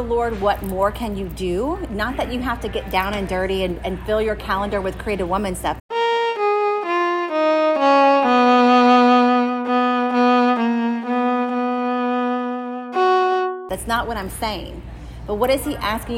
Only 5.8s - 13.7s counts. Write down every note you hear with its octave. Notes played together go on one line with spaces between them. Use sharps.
A#4
G#4
F4
D#4
C#4
B3
B3
B3
A#3
B3
B3
F#4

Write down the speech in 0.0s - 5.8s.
Lord, what more can you do? Not that you have to get down and dirty and, and fill your calendar with created woman stuff.